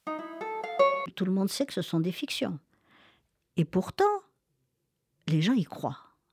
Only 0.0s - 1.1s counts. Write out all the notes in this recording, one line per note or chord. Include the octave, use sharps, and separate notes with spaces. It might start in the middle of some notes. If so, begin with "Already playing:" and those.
D#4
E4
A4
F5
C#5